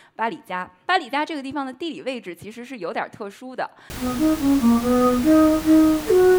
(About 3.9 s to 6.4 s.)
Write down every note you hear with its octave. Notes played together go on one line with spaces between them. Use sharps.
B3
D#4
C#4
A#3
B3
D#4
D#4
A#4
F#4